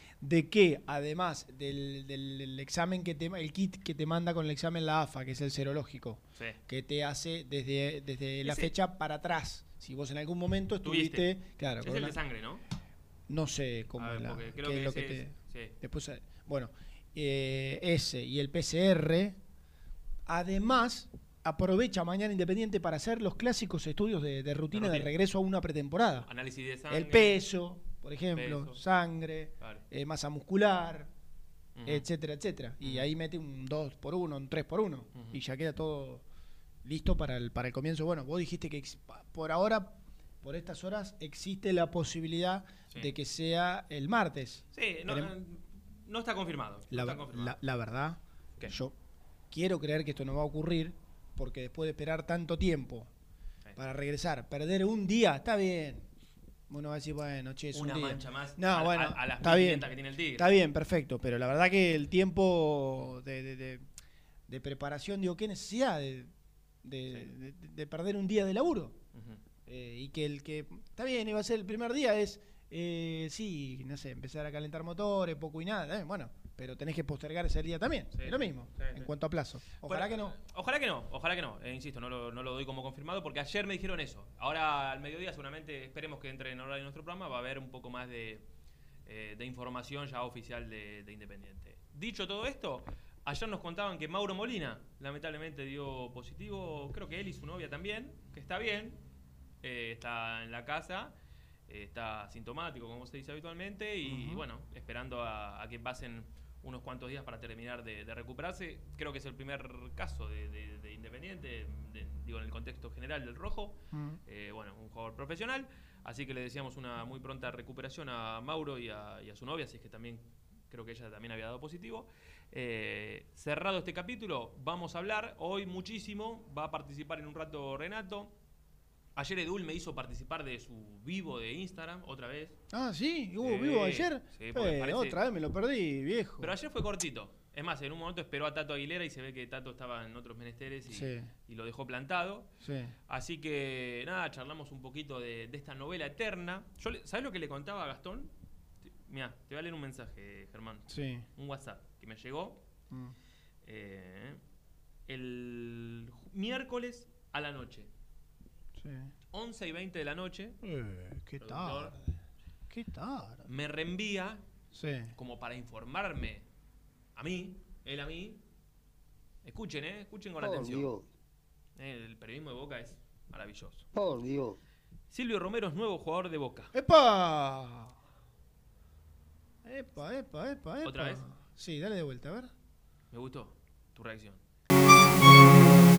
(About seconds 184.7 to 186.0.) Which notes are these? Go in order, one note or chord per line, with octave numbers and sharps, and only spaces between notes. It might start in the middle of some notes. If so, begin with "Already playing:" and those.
Already playing: C#3 F#3
D6
C#3 F3 C#6